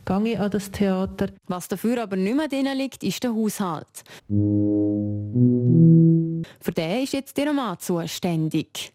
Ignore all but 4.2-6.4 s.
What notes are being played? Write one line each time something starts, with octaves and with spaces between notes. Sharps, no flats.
G#2
B2
E3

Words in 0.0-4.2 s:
ich an das Theater. Was dafür aber nicht mehr drin liegt, ist der Haushalt.